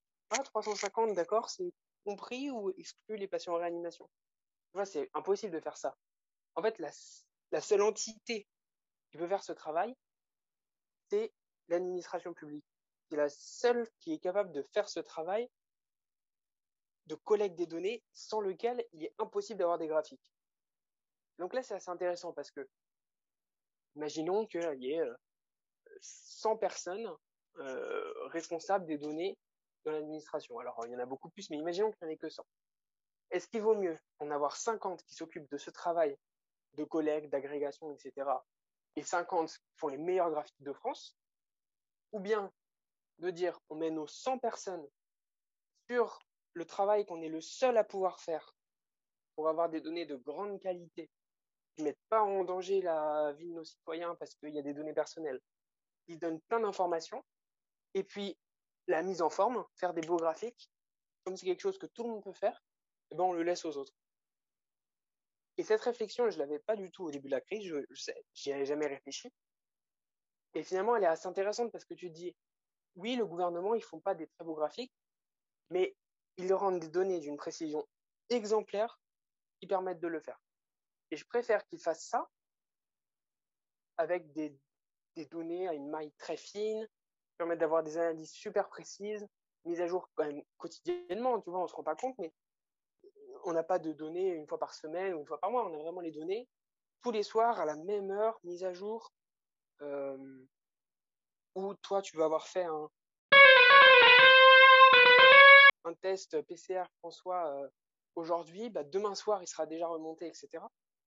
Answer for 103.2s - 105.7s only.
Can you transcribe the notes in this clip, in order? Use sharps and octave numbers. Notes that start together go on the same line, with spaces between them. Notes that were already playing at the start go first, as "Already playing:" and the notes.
C#5
C5
B4
C#5
C5
B4
A#4
B4
C5
B4
B4
C5
C#5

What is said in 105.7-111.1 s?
test PCR François euh, aujourd'hui, bah, demain soir il sera déjà remonté, etc.